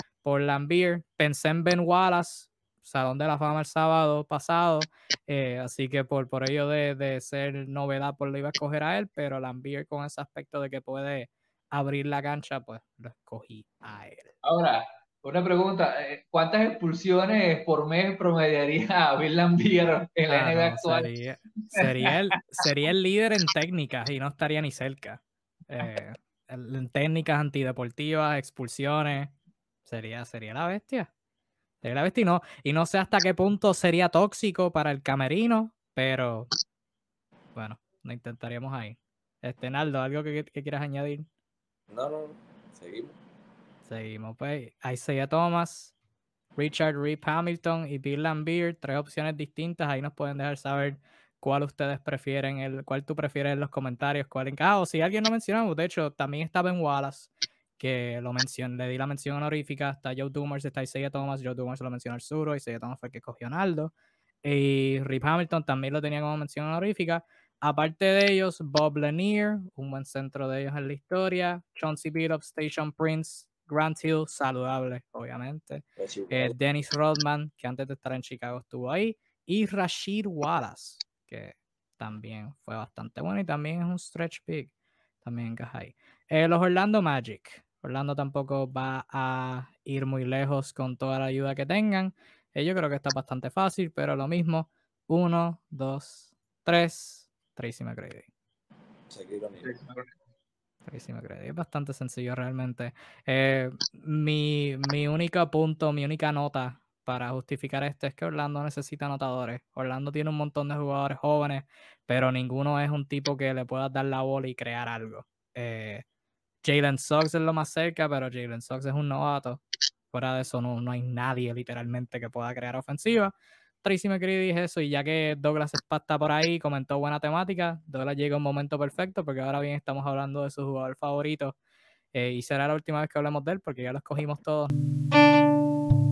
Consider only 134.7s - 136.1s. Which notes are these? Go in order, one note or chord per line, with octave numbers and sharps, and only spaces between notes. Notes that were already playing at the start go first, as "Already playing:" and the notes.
Already playing: B2 D3
D4
A2 C#3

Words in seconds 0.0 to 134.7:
por Lambier. Pensé en Ben Wallace, Salón de la Fama el sábado pasado, eh, así que por, por ello de, ser novedad, pues lo iba a escoger a él, pero Lambier con ese aspecto de que puede abrir la cancha, pues lo escogí a él. Ahora, una pregunta, eh, ¿cuántas expulsiones por mes promediaría Bill Lambier en la ah, NBA actual? Sería, el, sería el líder en técnicas y no estaría ni cerca. Eh, en técnicas antideportivas, expulsiones, sería, sería la bestia. Sería la bestia y no, y no sé hasta qué punto sería tóxico para el camerino, pero bueno, lo intentaríamos ahí. Este, Naldo, ¿algo que, quieras añadir? No, no, seguimos. Seguimos, pues. Isaiah Thomas, Richard Rip Hamilton y Bill Lambier, tres opciones distintas. Ahí nos pueden dejar saber cuál ustedes prefieren, el, cuál tú prefieres en los comentarios, cuál encaja. O si alguien no mencionamos, de hecho, también está Ben Wallace, que lo mencioné, le di la mención honorífica. Está Joe Dumas, está Isaiah Thomas. Joe Dumas lo mencionó al sur, Isaiah Thomas fue el que cogió Naldo. Y Rip Hamilton también lo tenía como mención honorífica. Aparte de ellos, Bob Lanier, un buen centro de ellos en la historia. Chauncey Billups, Station Prince, Grant Hill, saludable, obviamente. Eh, Dennis Rodman, que antes de estar en Chicago estuvo ahí. Y Rashid Wallace, que también fue bastante bueno y también es un stretch big. También encaja ahí. Eh, los Orlando Magic. Orlando tampoco va a ir muy lejos con toda la ayuda que tengan. Eh, yo creo que está bastante fácil, pero lo mismo. Uno, dos, tres. Tracy McGrady. Tracy McGrady. Es bastante sencillo realmente. Eh, mi, mi único punto, mi única nota para justificar esto es que Orlando necesita anotadores. Orlando tiene un montón de jugadores jóvenes, pero ninguno es un tipo que le pueda dar la bola y crear algo. Eh, Jalen Sox es lo más cerca, pero Jalen Sox es un novato. Fuera de eso, no, no hay nadie literalmente que pueda crear ofensiva. Tracy McGrady es eso, y ya que Douglas está por ahí, comentó buena temática, Douglas llega un momento perfecto, porque ahora bien estamos hablando de su jugador favorito eh, y será la última vez que hablemos de él porque ya lo escogimos todos,